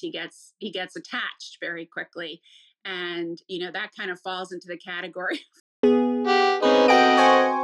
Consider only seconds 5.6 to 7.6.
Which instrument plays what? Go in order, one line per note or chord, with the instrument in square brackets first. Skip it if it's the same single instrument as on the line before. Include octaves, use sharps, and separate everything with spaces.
[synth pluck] B3 G#4
[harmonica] G4 F#5
[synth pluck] C4 B4 [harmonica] C#4 D#4 G#4
[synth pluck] F#4 G5 D7 [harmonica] A4 D#5 F#5
[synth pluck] C5 G#5 C#6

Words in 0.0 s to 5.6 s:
he gets he gets attached very quickly. And you know that kind of falls into the category of